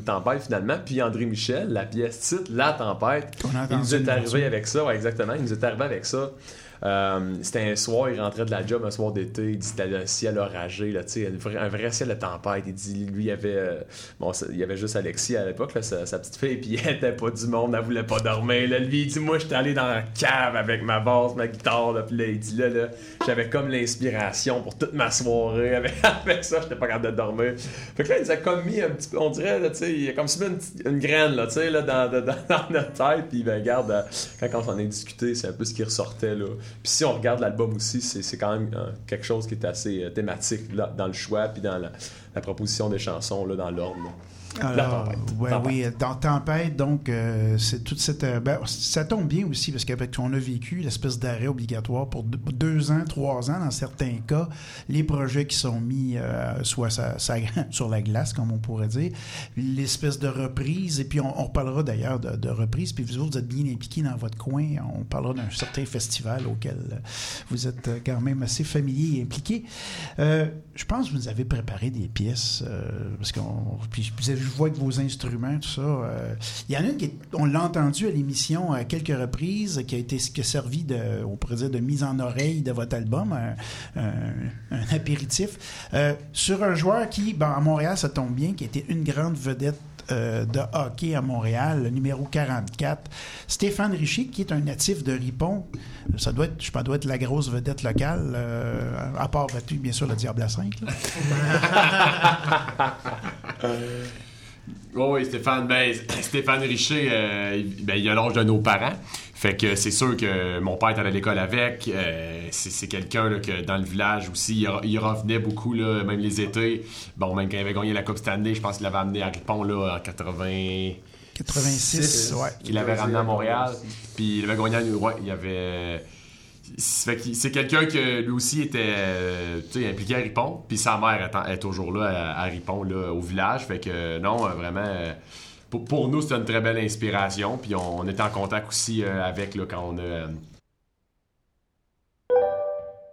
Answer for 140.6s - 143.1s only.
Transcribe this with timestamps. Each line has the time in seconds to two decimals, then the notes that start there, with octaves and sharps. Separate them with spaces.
142.30 B4
142.36 G5
142.42 D5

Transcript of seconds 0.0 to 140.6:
tempête finalement. Puis André Michel, la pièce titre La tempête, il nous est arrivé avec ça, ouais, exactement. Il nous est arrivé avec ça. Euh, c'était un soir, il rentrait de la job un soir d'été, il dit c'était un ciel oragé, là, un vrai, un vrai ciel de tempête. Il dit, lui, il y avait, euh, bon, il y avait juste Alexis à l'époque, sa, sa petite fille, puis elle était pas du monde, elle voulait pas dormir. Là. Lui, il dit, moi, j'étais allé dans la cave avec ma basse, ma guitare, là, puis là, il dit, là, j'avais comme l'inspiration pour toute ma soirée. Avec, avec ça, j'étais pas capable de dormir. Fait que là, il nous a comme mis un petit peu, on dirait, là, il a comme semé une, une graine, là, là, dans, dans, dans notre tête, puis ben, regarde, euh, quand on s'en est discuté, c'est un peu ce qui ressortait, là. Puis si on regarde l'album aussi, c'est quand même euh, quelque chose qui est assez euh, thématique, dans le choix, puis dans la, la proposition des chansons, là, dans l'ordre. Alors, ouais, Tempête. oui, dans Tempête, donc, euh, c'est toute cette. euh, ben, ça tombe bien aussi, parce qu'on a vécu l'espèce d'arrêt obligatoire pour deux, deux ans, trois ans, dans certains cas. Les projets qui sont mis euh, soit ça, ça- sur la glace, comme on pourrait dire, l'espèce de reprise, et puis on, on reparlera d'ailleurs de, de reprise, puis vous, vous êtes bien impliqués dans votre coin, on parlera d'un certain festival auquel vous êtes quand même assez familier et impliqué. Euh, je pense que vous avez préparé des pièces, euh, parce qu'on. Puis vous avez- je vois que vos instruments, tout ça. euh, Il y en a une qui est- on l'a entendu à l'émission à quelques reprises, qui a été qui a servi de, on pourrait dire, de mise en oreille de votre album, un, un- un apéritif, euh, sur un joueur qui, ben, à Montréal, ça tombe bien, qui était une grande vedette euh, de hockey à Montréal, le numéro 44. Stéphane Richer, qui est un natif de Ripon. Ça doit être, je pense, doit être la grosse vedette locale, euh, à part battu, bien sûr, le Diable à 5. Oui, oui, Stéphane, ben, Stéphane Richer, euh, il- ben, il a l'âge de nos parents. Fait que c'est sûr que mon père est allé à l'école avec. euh, c'est c'est quelqu'un là, que dans le village aussi, il, re- il revenait beaucoup, là, même les étés. Bon, même quand il avait gagné la Coupe Stanley, je pense qu'il l'avait amené à Ripon là, en 80. 86, ouais. Il l'avait ramené à Montréal. Puis il avait gagné à New ouais, il avait. C'est quelqu'un que lui aussi était euh, impliqué à Ripon. Puis sa mère est, toujours là à, Ripon, là, au village. Fait que non, euh, vraiment. euh, pour, nous, c'était une très belle inspiration. Puis on, on était en contact aussi euh, avec quand on a euh,